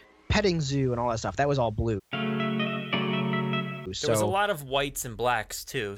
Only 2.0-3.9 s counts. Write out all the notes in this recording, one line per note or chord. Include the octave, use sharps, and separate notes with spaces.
C#3 F#3 A3 F5
E5
D#5
E5
C#3 F#3 A3 D5
E5
E5
E5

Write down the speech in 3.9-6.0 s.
there so was a lot of whites and blacks too.